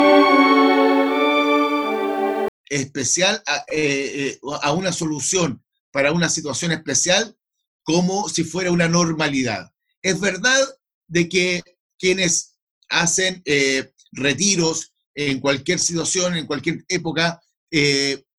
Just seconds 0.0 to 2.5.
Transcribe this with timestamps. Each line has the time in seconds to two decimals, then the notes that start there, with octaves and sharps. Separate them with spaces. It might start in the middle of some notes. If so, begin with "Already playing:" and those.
Already playing: D4 G4 C#6
0.30 C#4 F#4 A4
1.09 D4 A4 D6
1.86 A3 D4 G4